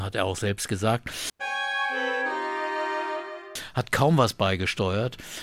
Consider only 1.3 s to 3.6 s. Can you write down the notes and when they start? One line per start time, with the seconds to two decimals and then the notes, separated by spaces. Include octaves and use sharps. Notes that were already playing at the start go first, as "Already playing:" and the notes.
1.40 C#5 G5 G#5 C#6
1.91 C4 A4 B4
2.25 D#4 F4 G4 D#5